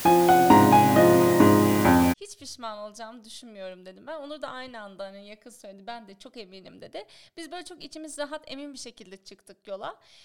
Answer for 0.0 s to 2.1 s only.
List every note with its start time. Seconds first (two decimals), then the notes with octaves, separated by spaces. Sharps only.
0.05 F3 G#5
0.29 F#5
0.50 G#2 A#5
0.72 G#5
0.96 F3 D#5
1.40 G#2
1.85 F2